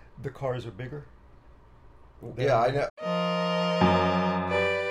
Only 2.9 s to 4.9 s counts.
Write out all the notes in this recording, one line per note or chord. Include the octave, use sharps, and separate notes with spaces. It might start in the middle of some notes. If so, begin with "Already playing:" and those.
F3 A#4 D#5
F#2
G4 B4 D5